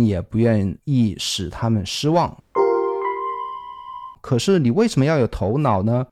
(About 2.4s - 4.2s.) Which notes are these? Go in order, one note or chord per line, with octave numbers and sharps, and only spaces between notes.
F4 G4 A#4 C6
B5 C6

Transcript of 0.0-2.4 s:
也不愿意使他们失望。